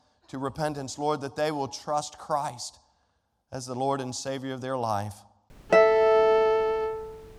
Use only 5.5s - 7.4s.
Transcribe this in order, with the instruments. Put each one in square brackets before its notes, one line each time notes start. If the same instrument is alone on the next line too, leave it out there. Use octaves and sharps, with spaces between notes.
[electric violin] A4 [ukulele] E5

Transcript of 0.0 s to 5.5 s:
to repentance, Lord, that they will trust Christ as the Lord and Savior of their life.